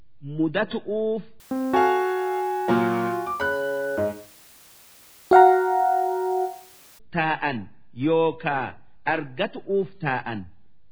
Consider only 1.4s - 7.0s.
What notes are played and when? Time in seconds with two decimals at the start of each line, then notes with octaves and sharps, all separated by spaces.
1.51 C4
1.73 F#4 A4 F5 G#5
2.68 A#2 F#3 A#3 F4
3.26 D6
3.40 C#3 B5 F#6
3.97 G#2 G#3
5.31 F#4 F5 F#5 A#5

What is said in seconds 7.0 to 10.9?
taa'an yookaa argatu'uuf taa'an